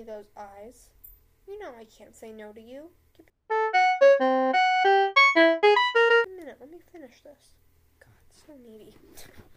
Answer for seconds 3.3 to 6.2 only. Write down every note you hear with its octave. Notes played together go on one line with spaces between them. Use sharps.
A4
F#5
C#5
C4
F#5
G4
C#6
E4
G#4
B5
A#4
A#4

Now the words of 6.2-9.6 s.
me a minute, let me finish this. God, so needy.